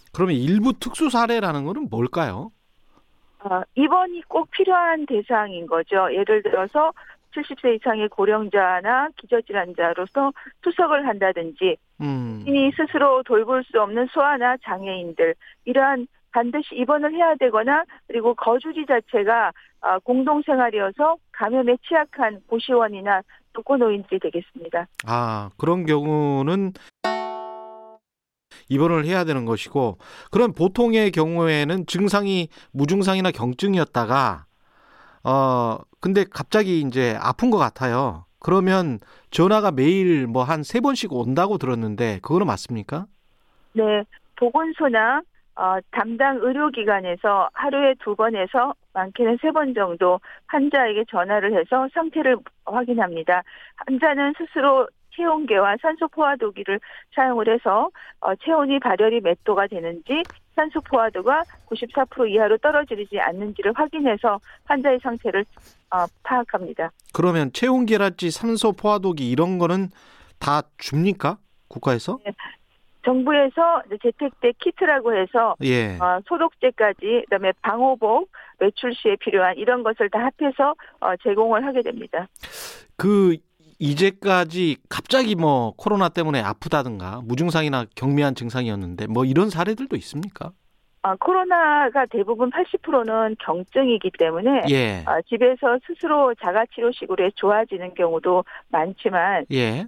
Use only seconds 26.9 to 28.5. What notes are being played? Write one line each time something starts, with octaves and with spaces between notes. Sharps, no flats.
A3 F#4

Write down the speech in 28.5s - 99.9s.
입원을 해야 되는 것이고, 그런 보통의 경우에는 증상이 무증상이나 경증이었다가, 어, 근데 갑자기 이제 아픈 것 같아요. 그러면 전화가 매일 뭐 한 세 번씩 온다고 들었는데, 그거는 맞습니까? 네. 보건소나 어, 담당 의료기관에서 하루에 두 번에서 많게는 세 번 정도 환자에게 전화를 해서 상태를 확인합니다. 환자는 스스로 체온계와 산소 포화도기를 사용을 해서 어, 체온이 발열이 몇 도가 되는지 산소 포화도가 94% 이하로 떨어지지 않는지를 확인해서 환자의 상태를 어, 파악합니다. 그러면 체온계랄지 산소 포화도기 이런 거는 다 줍니까? 국가에서? 네. 정부에서 재택대 키트라고 해서 예. 어, 소독제까지 그다음에 방호복 외출 시에 필요한 이런 것을 다 합해서 어, 제공을 하게 됩니다. 그 이제까지 갑자기 뭐 코로나 때문에 아프다든가 무증상이나 경미한 증상이었는데 뭐 이런 사례들도 있습니까? 어, 코로나가 대부분 80%는 경증이기 때문에 예. 어, 집에서 스스로 자가치료식으로 해 좋아지는 경우도 많지만 예.